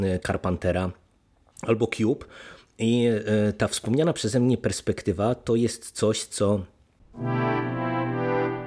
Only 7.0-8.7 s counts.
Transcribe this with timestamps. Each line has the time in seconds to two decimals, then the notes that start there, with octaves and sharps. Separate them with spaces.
7.15 B2 D3 A3 E4 G4
7.59 B2 F3 C4 E4
8.03 E3 B3 D4 G4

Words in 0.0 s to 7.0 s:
Carpentera albo Cube. I ta wspomniana przeze mnie perspektywa to jest coś, co